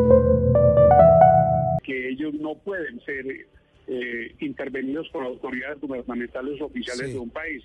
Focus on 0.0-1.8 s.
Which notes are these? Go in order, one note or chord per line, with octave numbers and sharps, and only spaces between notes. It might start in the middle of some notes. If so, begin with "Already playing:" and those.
Already playing: E2 B2 A3 B4
E2 C5
B2
D5
E2
D5
F#5
E3 E5
F#5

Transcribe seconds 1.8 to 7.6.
que ellos no pueden ser eh, intervenidos por autoridades gubernamentales oficiales de un país